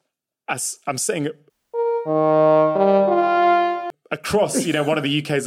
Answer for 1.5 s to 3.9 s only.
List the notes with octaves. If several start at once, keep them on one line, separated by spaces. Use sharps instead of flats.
A#4
D#3
G3
F4